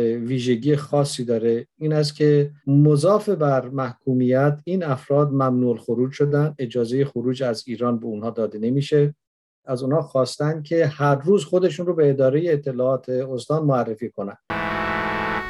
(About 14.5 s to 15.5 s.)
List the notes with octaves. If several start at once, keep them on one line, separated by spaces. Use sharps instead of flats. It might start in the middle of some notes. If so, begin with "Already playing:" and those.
Already playing: G#2 E3 A3
F#4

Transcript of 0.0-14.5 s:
ویژگی خاصی داره. این است که مضاف بر محکومیت این افراد ممنوع خروج شدن. اجازه خروج از ایران به اونها داده نمیشه. از اونها خواستن که هر روز خودشون رو به اداره اطلاعات استان معرفی کنن.